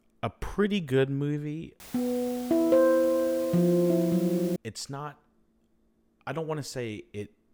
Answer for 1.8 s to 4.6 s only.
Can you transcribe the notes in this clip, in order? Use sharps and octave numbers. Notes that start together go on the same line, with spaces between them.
B3
E4
C5
F3
E4
F#3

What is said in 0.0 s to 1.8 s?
a pretty good movie.